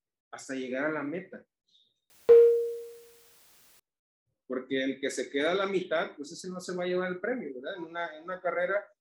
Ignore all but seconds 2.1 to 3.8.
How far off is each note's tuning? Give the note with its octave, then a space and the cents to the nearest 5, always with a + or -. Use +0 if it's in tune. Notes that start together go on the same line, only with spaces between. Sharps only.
A#4 +5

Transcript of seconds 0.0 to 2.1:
hasta llegar a la meta.